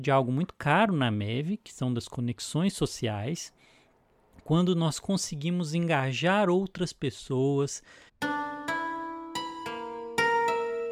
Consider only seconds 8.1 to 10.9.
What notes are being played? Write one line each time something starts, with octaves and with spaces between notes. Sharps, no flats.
D4
E4
B5
A#3
A#4
E5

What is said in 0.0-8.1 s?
de algo muito caro na MEV, que são das conexões sociais, quando nós conseguimos engajar outras pessoas,